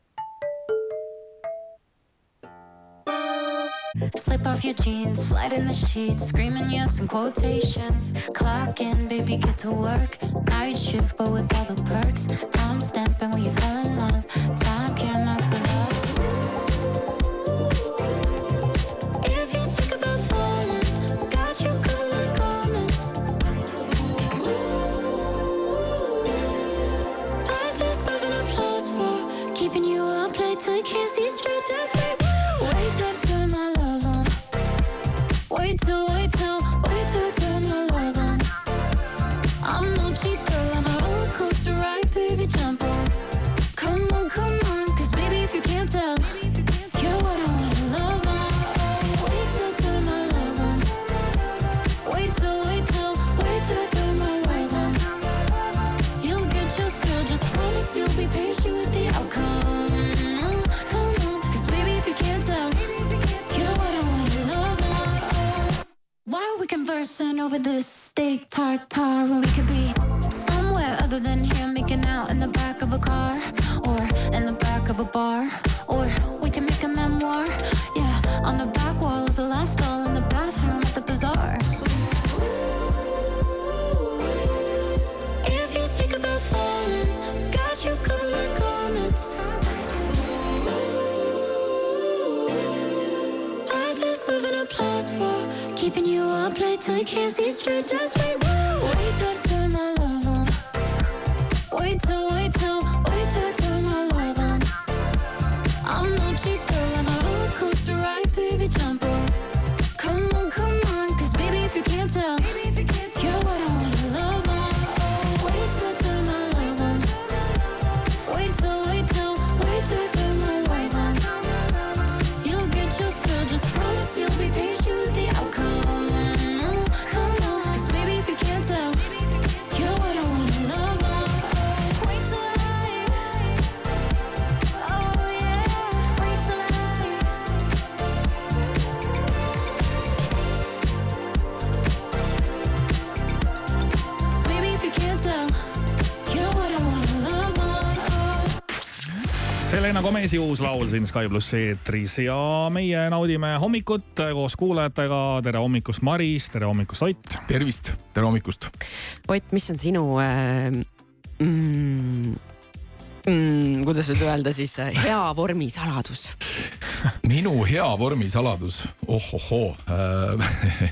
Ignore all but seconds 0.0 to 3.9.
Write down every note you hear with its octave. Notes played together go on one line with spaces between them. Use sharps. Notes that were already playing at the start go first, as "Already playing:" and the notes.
A5
D5
A4
D#5
E5
F2
D4 D#4 D5 D#5 G5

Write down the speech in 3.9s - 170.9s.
Slip off your jeans, slide in the sheets, screaming yes in quotations. Clock in, baby, get to work. Night shift, but with all the perks. Time stamping when you fell in love. Time to kiss these strangers. Wait wait, till my love on. Wait till, wait over this steak tartare when we could be somewhere other than here, making out in the back of a car or in the back of a bar? Keeping you up late till you can't see straight. Just wait, wait till Selena Gomez'i uus laul siin Sky plussi eetris ja meie naudime hommikut koos kuulajatega. tere hommikust, Maris, tere hommikust, Ott. tervist, tere hommikust. Ott, mis on sinu äh, mm, mm, kuidas nüüd öelda siis äh, hea vormi saladus? minu hea vormi saladus, ohohoo äh,